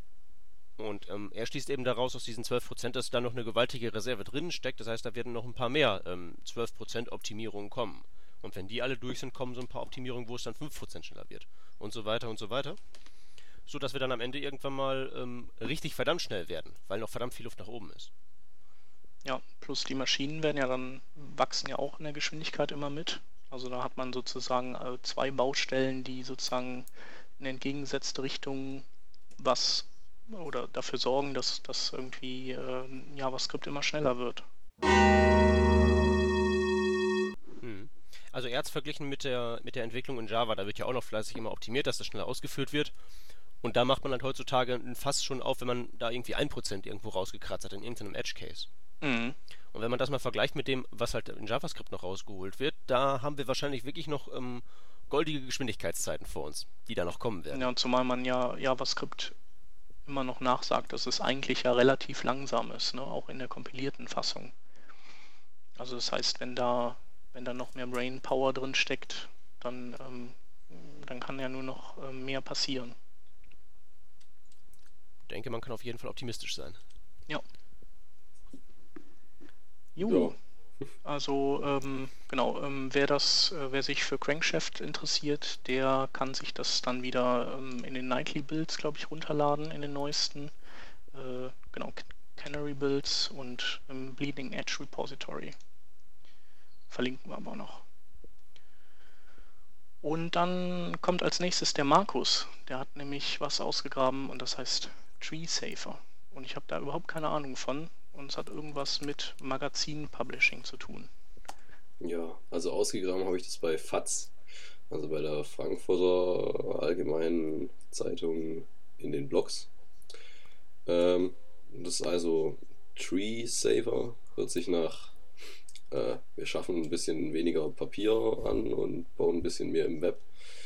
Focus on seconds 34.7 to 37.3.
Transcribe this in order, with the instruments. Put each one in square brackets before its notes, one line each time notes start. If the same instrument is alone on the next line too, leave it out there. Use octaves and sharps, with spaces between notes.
[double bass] D#2 [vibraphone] G#3 A#5 C6 [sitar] D#4 G4 B4 [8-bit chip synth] F#4